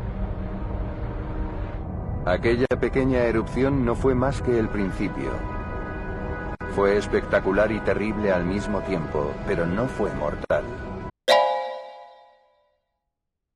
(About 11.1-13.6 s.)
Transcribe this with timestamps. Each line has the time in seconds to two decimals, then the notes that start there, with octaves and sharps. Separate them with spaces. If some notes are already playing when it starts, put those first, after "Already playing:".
11.28 C5 D5 E5 F5 G#5 B5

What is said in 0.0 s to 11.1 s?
Aquella pequeña erupción no fue más que el principio. Fue espectacular y terrible al mismo tiempo, pero no fue mortal.